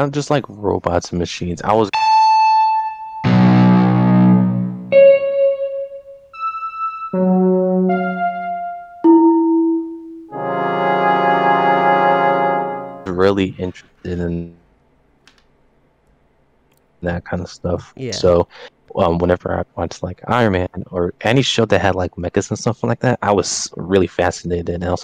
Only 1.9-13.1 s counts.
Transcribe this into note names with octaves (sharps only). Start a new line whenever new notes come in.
A5
B2 F#3
C#5
E6
F#3
F5
E4
C3 D#3 F#3 C#4 F4 G#4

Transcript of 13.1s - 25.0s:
really interested in that kind of stuff. Yeah. So, um, whenever I watched like Iron Man or any show that had like mechas and stuff like that, I was really fascinated, and I was